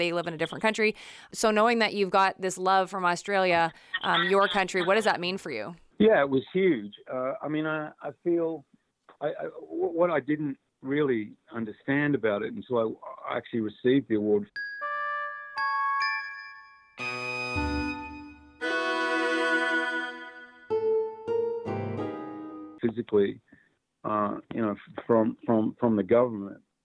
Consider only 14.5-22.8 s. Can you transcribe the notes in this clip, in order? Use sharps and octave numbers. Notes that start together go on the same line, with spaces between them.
G#6
D5
A5 C#6 G#6
A6 D7
B2 D#6
D2 D4
B3 E4 F#4 B4
A4
A#4
G#2 C3 E3 A#3 G4 C5
D#4 G4 G#4 B4 D5 F5